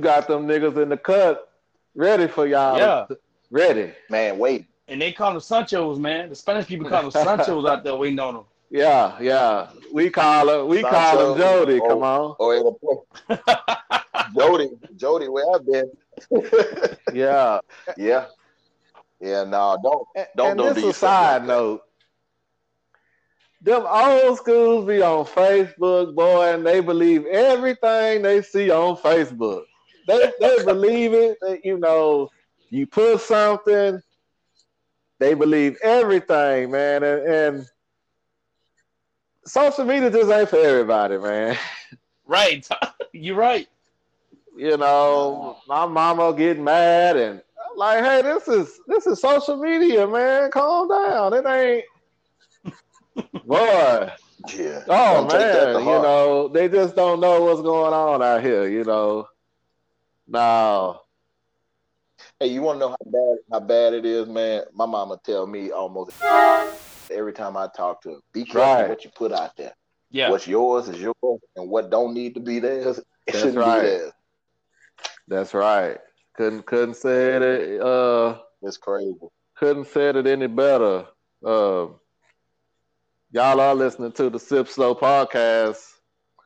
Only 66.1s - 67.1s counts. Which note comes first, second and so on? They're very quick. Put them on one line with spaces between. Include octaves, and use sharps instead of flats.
F5 G#4 G4 E4 D#5